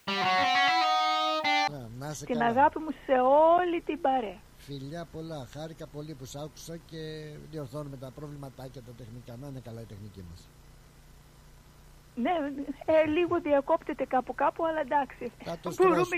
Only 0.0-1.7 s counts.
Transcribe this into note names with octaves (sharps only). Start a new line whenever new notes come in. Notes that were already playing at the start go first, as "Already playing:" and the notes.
G3
F3 F#5
F#3
C#4
C4
C#4
E4
D#4
D4 G5